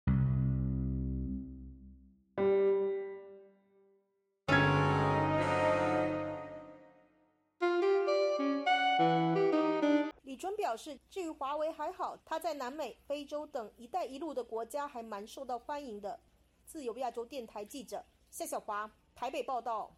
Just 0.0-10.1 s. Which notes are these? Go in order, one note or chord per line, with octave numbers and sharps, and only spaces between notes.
C2
G3
G1 D#3 F#3 G#3 C#4 A4 G#6
D#4 D#5
D3 F3 F#3
F4
G4
D5
C#4
F#5
E3
G4
D#4
D4